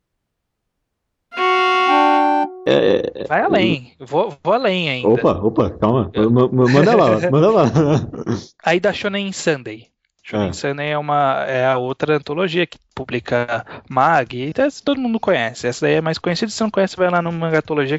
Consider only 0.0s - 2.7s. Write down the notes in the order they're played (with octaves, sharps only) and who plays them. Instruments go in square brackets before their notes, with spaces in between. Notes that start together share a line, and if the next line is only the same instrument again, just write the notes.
[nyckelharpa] F#4 F5
[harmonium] D4 G5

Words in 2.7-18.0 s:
é, é, Vai além. Vou, vou além ainda. Opa, opa, calma. Manda lá, manda lá. Aí da Shonen Sunday. Shonen Ah. Sunday é, uma, é a outra antologia que publica Mag, e tá- todo mundo conhece. Essa daí é mais conhecida, se não conhece, vai lá no Mangatologia